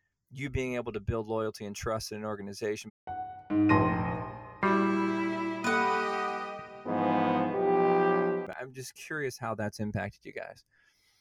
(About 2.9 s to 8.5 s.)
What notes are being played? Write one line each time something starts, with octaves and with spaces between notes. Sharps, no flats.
F#5
G#2
F1 A#1 C6 A#6 D#7
A#2 G3 E4 F#4
A#3 G4 A4 B4 D#5 F#5
G#2 E3 F3 G#3 B3
B1 F3 G4